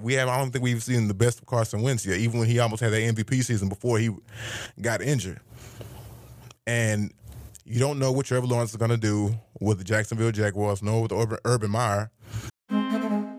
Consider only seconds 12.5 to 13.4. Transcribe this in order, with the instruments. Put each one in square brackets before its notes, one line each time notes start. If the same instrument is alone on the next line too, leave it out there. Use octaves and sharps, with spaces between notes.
[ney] G#3 [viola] C4
[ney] A3
A3
G#3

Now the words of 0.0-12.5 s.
We have, I don't think we've seen the best of Carson Wentz yet, even when he almost had that MVP season before he got injured. And you don't know what Trevor Lawrence is going to do with the Jacksonville Jaguars, nor with Urban, Urban Meyer.